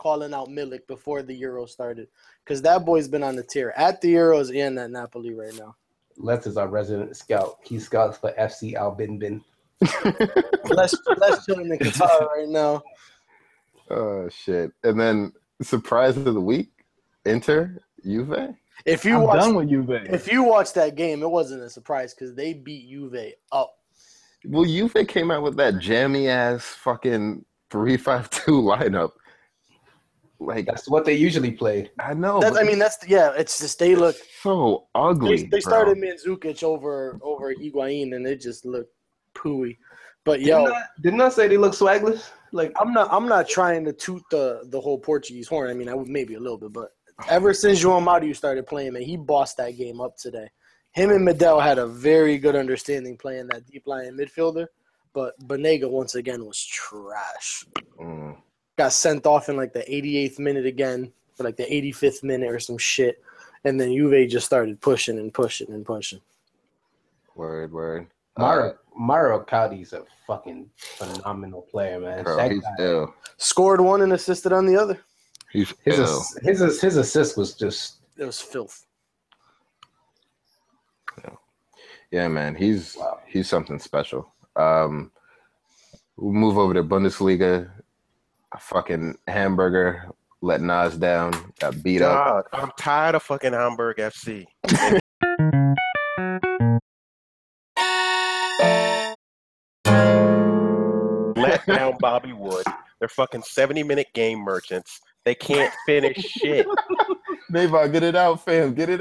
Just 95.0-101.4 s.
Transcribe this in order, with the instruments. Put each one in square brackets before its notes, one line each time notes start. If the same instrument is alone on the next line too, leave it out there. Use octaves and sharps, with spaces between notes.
[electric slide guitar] F4
D#3
C#3
F#5
D5
F#3
F#4
A#2
[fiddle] F#4 [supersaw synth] A#5 A6
[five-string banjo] F3 D5 [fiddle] A3
[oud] A2 F3 G#3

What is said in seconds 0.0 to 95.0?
calling out Milik before the Euro started, because that boy's been on the tier at the Euros and at Napoli right now. Les is our resident scout. He scouts for FC Al Bin Bin. Les, Les chilling in Qatar right now. Oh shit! And then surprise of the week, Inter, Juve. If you I'm watch, done with Juve. if you watch that game, it wasn't a surprise because they beat Juve up. Well, Juve came out with that jammy ass fucking three five two lineup. Like That's what they usually play. I know, That's, I mean, that's yeah. It's just they look. so ugly. They, they bro. started Mandzukic over over Higuain, and it just looked pooey. But yo, Didn't I, didn't I say they look swagless? Like I'm not I'm not trying to toot the the whole Portuguese horn. I mean, I would maybe a little bit, but ever since João Mario started playing, man, he bossed that game up today. Him and Medel had a very good understanding playing that deep lying midfielder, but Banega once again was trash. Mm. Got sent off in like the 88th minute again for like the 85th minute or some shit, and then Juve just started pushing and pushing and pushing. Word, word. Mauro Mauro Icardi's a fucking phenomenal player, man. Bro, That he's guy- ill. Scored one and assisted on the other. He's his, ill. ass- his his his assist was just It was filth. Yeah, man, he's Wow. he's something special. Um, we'll move over to Bundesliga. A fucking hamburger let Nas down, got beat up. I'm tired of fucking Hamburg FC. They